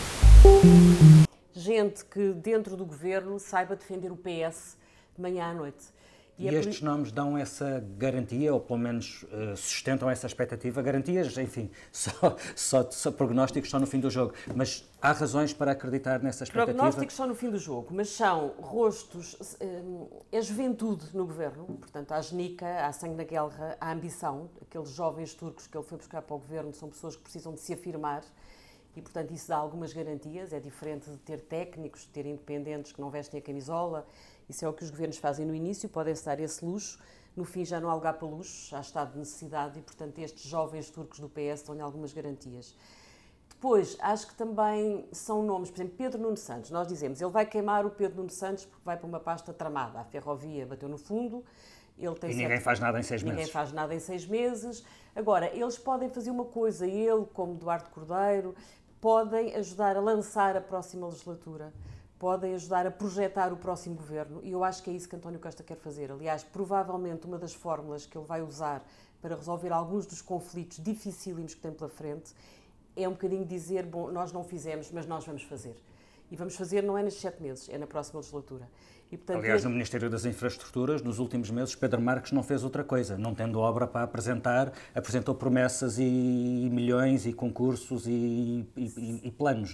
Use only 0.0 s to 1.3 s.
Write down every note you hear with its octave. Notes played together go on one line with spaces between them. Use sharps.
G#1
G4
F3
D#3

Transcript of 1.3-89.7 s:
gente que dentro do governo saiba defender o PS de manhã à noite. E, e é estes por... nomes dão essa garantia, ou pelo menos uh, sustentam essa expectativa? Garantias, enfim, só, só, só, prognósticos só no fim do jogo. Mas há razões para acreditar nessa expectativa? Prognósticos só no fim do jogo, mas são rostos, um, é juventude no governo, portanto, há genica, há sangue na guerra, há ambição. Aqueles jovens turcos que ele foi buscar para o governo são pessoas que precisam de se afirmar e, portanto, isso dá algumas garantias. É diferente de ter técnicos, de ter independentes que não vestem a camisola. Isso é o que os governos fazem no início, podem-se dar esse luxo. No fim, já não há lugar para luxo, há estado de necessidade e, portanto, estes jovens turcos do PS dão-lhe algumas garantias. Depois, acho que também são nomes, por exemplo, Pedro Nuno Santos. Nós dizemos, ele vai queimar o Pedro Nuno Santos porque vai para uma pasta tramada. A ferrovia bateu no fundo, ele tem e ninguém faz nada em seis ninguém meses. Ninguém faz nada em seis meses. Agora, eles podem fazer uma coisa, ele, como Eduardo Cordeiro, podem ajudar a lançar a próxima legislatura, podem ajudar a projetar o próximo governo e eu acho que é isso que António Costa quer fazer. Aliás, provavelmente uma das fórmulas que ele vai usar para resolver alguns dos conflitos dificílimos que tem pela frente é um bocadinho dizer: bom, nós não fizemos, mas nós vamos fazer. E vamos fazer não é nestes sete meses, é na próxima legislatura. E, portanto, Aliás, no Ministério das Infraestruturas, nos últimos meses, Pedro Marques não fez outra coisa. Não tendo obra para apresentar, apresentou promessas e milhões e concursos e, e, e planos,